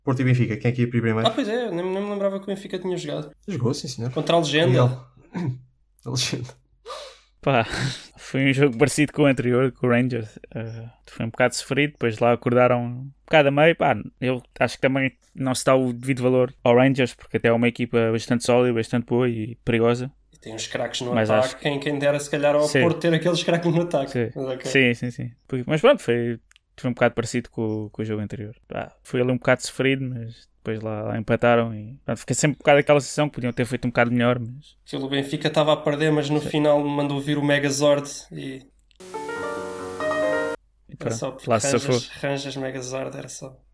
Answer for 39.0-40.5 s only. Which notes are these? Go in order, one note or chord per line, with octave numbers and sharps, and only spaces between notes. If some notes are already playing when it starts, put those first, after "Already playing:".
Already playing: F#3
D3 A4
A#4
F#2
D5
F#3
F#2
D3 D#5
D#5
D#2 C5
A#4